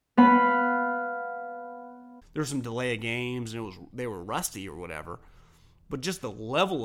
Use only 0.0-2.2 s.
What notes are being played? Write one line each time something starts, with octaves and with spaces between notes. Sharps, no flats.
B3 F5 B5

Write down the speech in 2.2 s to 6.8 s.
There was some delay of games and it was they were rusty or whatever, but just the level